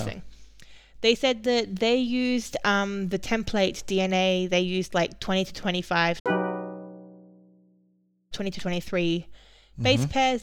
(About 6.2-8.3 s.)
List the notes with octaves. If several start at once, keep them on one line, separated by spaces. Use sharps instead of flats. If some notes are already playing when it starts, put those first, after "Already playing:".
F#3 D#4 G4 B4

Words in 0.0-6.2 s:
thing. They said that they used um, the template DNA, they used like 20 to 25,